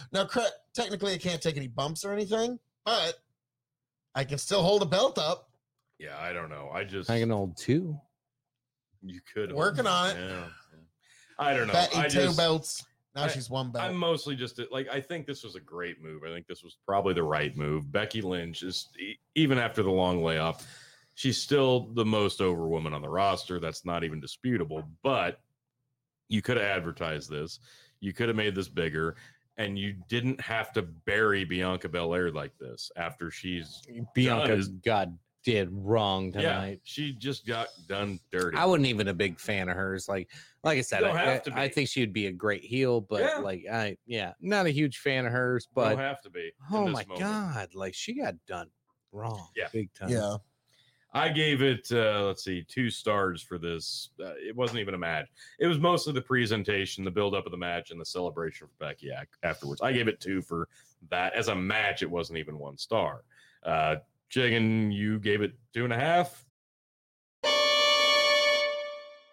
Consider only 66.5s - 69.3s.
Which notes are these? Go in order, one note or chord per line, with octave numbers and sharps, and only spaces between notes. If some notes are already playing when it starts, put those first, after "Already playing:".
D5 C#6